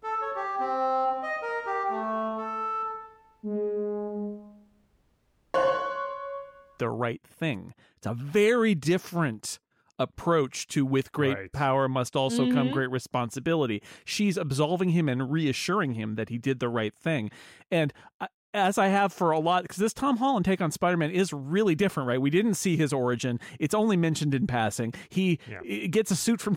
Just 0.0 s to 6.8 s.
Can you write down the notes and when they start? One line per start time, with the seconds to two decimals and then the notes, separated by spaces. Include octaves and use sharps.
0.03 A4
0.22 C#5
0.36 G4
0.60 C4
1.23 D#5
1.42 A#4
1.66 G4
1.90 A3
2.37 A4
3.43 G#3
5.54 C#5 C6 F#6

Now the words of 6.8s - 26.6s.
the right thing. It's a very different approach to with great Right. power must also come Mhm. great responsibility. She's absolving him and reassuring him that he did the right thing. And I, as I have for a lot, because this Tom Holland take on Spider Man is really different, right? We didn't see his origin. It's only mentioned in passing. He Yeah. gets a suit from